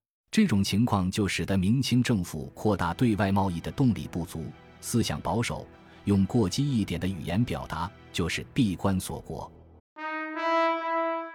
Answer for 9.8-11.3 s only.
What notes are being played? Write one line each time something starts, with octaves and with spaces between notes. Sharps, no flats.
D#4
E4
E4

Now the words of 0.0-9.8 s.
这种情况就使得明清政府扩大对外贸易的动力不足，思想保守，用过激一点的语言表达就是闭关锁国。